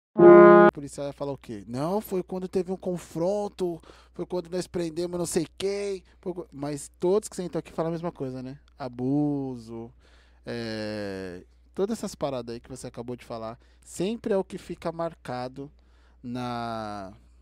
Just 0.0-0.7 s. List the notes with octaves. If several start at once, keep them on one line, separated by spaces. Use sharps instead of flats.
F3 G#3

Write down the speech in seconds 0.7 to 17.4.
policial ia falar o quê? Não, foi quando teve um confronto, foi quando nós prendemos não sei quem. foi Mas todos que sentam aqui falam a mesma coisa, né? Abuso, é, todas essas paradas aí que você acabou de falar, sempre é o que fica marcado na